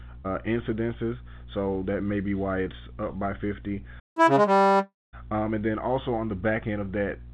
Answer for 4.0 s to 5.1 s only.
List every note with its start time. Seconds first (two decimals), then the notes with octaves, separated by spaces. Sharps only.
4.19 E4
4.28 C#3
4.37 G#3
4.47 G3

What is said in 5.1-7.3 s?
Um, and then also on the back end of that,